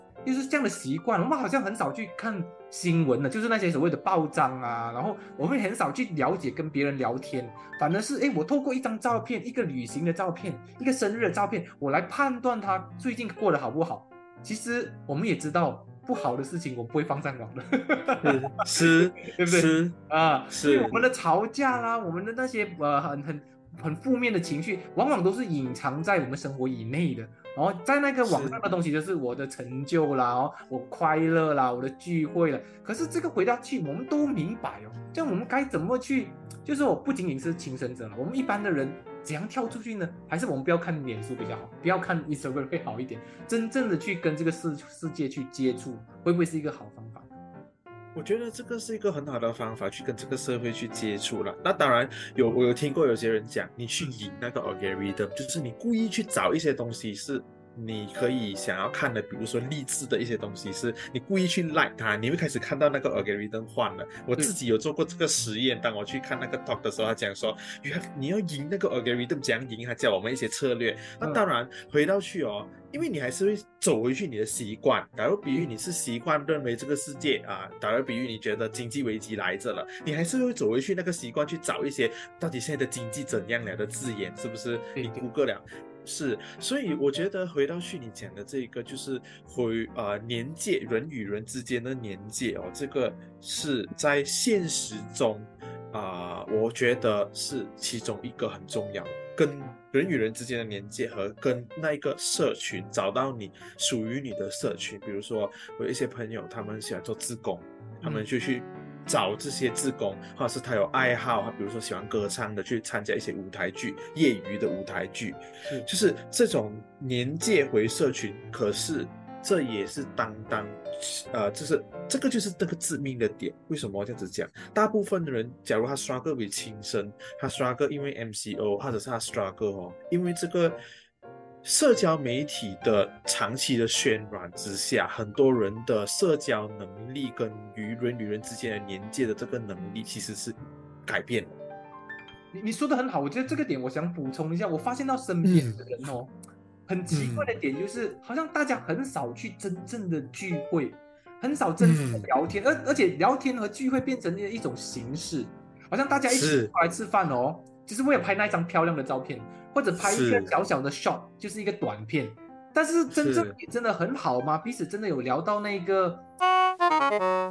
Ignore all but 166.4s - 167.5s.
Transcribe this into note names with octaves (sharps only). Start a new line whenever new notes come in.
F#4
F4
D#4
C#4
G#3
F#3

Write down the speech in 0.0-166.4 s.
就是这样的习惯。我们好像很少去看新闻的，就是那些所谓的报章啊，然后我们很少去了解跟别人聊天，反而是哎，我透过一张照片，一个旅行的照片，一个生日的照片，我来判断他最近过得好不好。其实我们也知道。不好的事情我不会放上网的，是， 对不对？是啊，是所以我们的吵架啦，我们的那些呃很很很负面的情绪，往往都是隐藏在我们生活以内的。然后在那个网上的东西，就是我的成就啦，哦，我快乐啦，我的聚会了。可是这个回到去，我们都明白哦，这样我们该怎么去？就是我不仅仅是轻生者了，我们一般的人怎样跳出去呢？还是我们不要看脸书比较好，不要看 Instagram 会好一点？真正的去跟这个世世界去接触，会不会是一个好方法？我觉得这个是一个很好的方法，去跟这个社会去接触了。那当然有，我有听过有些人讲，你去引那个 algorithm，就是你故意去找一些东西是。你可以想要看的，比如说励志的一些东西，是你故意去 like 它，你会开始看到那个 algorithm 换了。我自己有做过这个实验，当我去看那个 talk 的时候，他讲说，你你要赢那个 algorithm，怎样赢？他教我们一些策略。那当然回到去哦，因为你还是会走回去你的习惯。打个比喻你是习惯认为这个世界啊，打个比喻你觉得经济危机来着了，你还是会走回去那个习惯去找一些到底现在的经济怎样了的字眼，是不是？你估个了。是，所以我觉得回到去你讲的这个，就是回呃年界人与人之间的年界哦，这个是在现实中啊，我觉得是其中一个很重要，跟人与人之间的年界和跟那一个社群找到你属于你的社群，比如说我有一些朋友，他们喜欢做自工，他们就去。找这些自工，或者是他有爱好，他比如说喜欢歌唱的，去参加一些舞台剧，业余的舞台剧，就是这种年界回社群。可是这也是当当，呃，就是这个就是这个致命的点。为什么这样子讲？大部分的人，假如他刷个为轻生，他刷个因为 MCO，或者是他刷个哦，因为这个。社交媒体的长期的渲染之下，很多人的社交能力跟与人与人之间的连接的这个能力其实是改变你你说的很好，我觉得这个点我想补充一下。我发现到身边的人哦，很奇怪的点就是，好像大家很少去真正的聚会，很少真正的聊天，而而且聊天和聚会变成了一种形式，好像大家一起出来吃饭哦。就是为了拍那张漂亮的照片，或者拍一个小小的 shot，就是一个短片。但是真正也真的很好吗？彼此真的有聊到那个